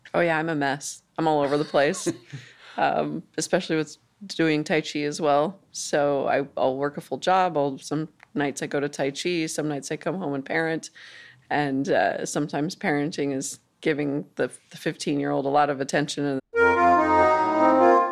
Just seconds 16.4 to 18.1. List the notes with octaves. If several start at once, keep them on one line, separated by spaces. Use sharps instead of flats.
F2 A#4
F2 F4
F2 D#4
F#3
A2
C4
A#3 F4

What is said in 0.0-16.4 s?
Oh, yeah, I'm a mess. I'm all over the place, um, especially with doing Tai Chi as well. So I, will work a full job. I'll, some nights I go to Tai Chi, some nights I come home and parent. And uh, sometimes parenting is giving the 15 year old a lot of attention and